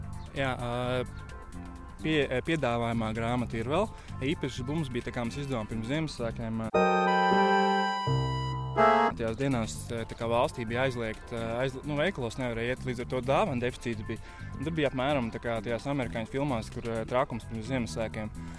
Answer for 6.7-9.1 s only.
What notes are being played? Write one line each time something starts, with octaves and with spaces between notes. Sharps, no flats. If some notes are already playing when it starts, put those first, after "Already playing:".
F#3 A4 A#4 C5 D#5 G5 D#6
B5
G3
C2
A3 A#3 G#4 A#4 C5 E5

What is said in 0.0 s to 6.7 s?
Jā, pie, piedāvājumā grāmata ir vēl. Īpaši mums bija tā, kā mēs izdevām pirms Ziemassvētkiem.